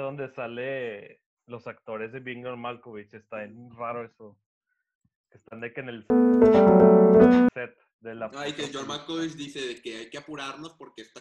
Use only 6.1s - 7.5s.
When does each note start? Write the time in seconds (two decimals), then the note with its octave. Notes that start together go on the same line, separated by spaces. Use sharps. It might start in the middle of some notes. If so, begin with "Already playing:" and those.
Already playing: A3 B3
6.42 A3
6.54 G3
6.67 F#3
6.80 A3
7.14 A3
7.20 B3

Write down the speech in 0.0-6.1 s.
donde sale los actores de Bing Malkovich, está en raro eso. Que están de que en el